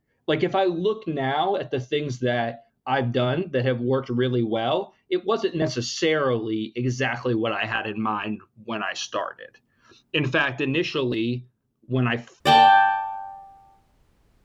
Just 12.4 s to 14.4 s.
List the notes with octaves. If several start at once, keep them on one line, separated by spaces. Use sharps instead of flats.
D5 G5 A5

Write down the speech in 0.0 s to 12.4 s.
like if I look now at the things that I've done that have worked really well, it wasn't necessarily exactly what I had in mind when I started. In fact, initially, when I